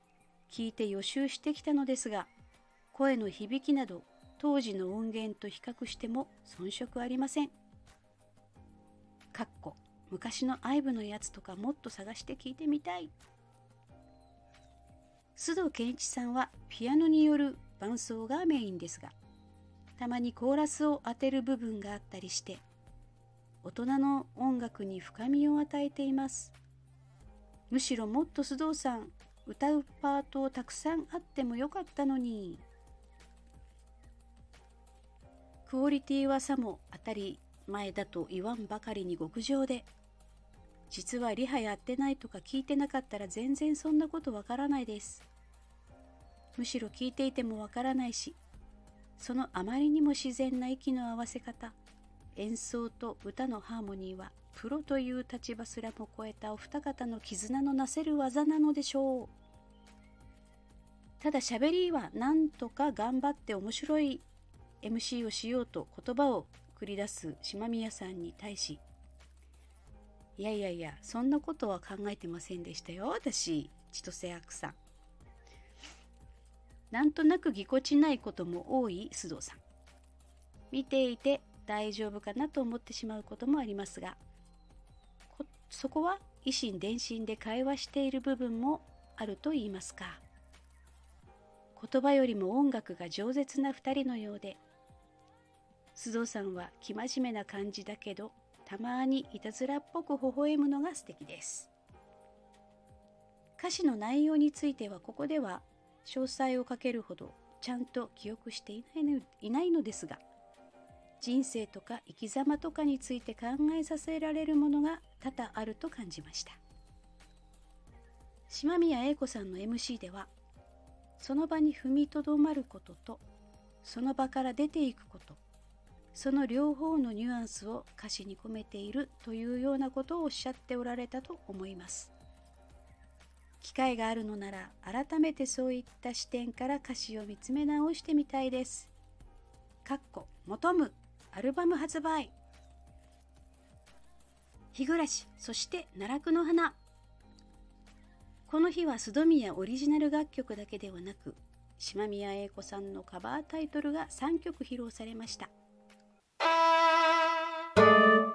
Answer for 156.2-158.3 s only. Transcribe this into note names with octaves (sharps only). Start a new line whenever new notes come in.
E4
G#3 A3 D5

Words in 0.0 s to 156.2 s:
聞いて予習してきたのですが声の響きなど当時の音源と比較しても遜色ありません。かっこ昔のアイブのやつとかもっと探して聞いてみたい。須藤健一さんはピアノによる伴奏がメインですが、たまにコーラスを当てる部分があったりして、大人の音楽に深みを与えています。むしろもっと須藤さん、歌うパートをたくさんあってもよかったのに。クオリティはさも当たり前だと言わんばかりに極上で、実はリハやってないとか聞いてなかったら全然そんなことわからないです。むしろ聞いていてもわからないし、そのあまりにも自然な息の合わせ方、演奏と歌のハーモニーはプロという立場すらも超えたお二方の絆のなせる技なのでしょう。ただ喋りはなんとか頑張って面白い MC をしようと言葉を繰り出す島宮さんに対し いやいやいやそんなことは考えてませんでしたよ私千歳悪さんなんとなくぎこちないことも多い須藤さん見ていて大丈夫かなと思ってしまうこともありますがそこは維心伝心で会話している部分もあると言いますか。言葉よりも音楽が饒舌な2人のようで 須藤さんは生真面目な感じだけどたまにいたずらっぽく微笑むのが素敵です。歌詞の内容についてはここでは詳細をかけるほどちゃんと記憶していないのいないのですが人生とか生き様とかについて考えさせられるものが多々あると感じました。島宮英子さんの MC では その場に踏みとどまることとその場から出ていくことその両方のニュアンスを歌詞に込めているというようなことをおっしゃっておられたと思います。機会があるのなら改めてそういった視点から歌詞を見つめ直してみたいです。かっこ求む。アルバム発売。日暮そして奈落の花。この日は須戸宮オリジナル楽曲だけではなく 島宮英子さんのカバータイトルが3曲披露されました。